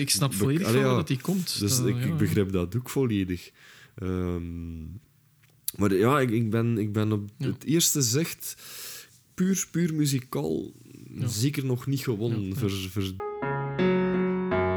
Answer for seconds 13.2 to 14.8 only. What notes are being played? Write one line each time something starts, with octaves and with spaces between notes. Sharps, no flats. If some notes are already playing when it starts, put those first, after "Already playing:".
Already playing: G#4
C#3
F#3
F#3
F#2